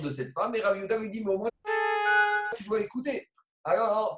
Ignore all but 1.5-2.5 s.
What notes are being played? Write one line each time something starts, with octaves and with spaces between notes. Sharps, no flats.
G#4 A4
F#6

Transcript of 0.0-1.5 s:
de cette femme, et Raviuda lui dit, mais au moins,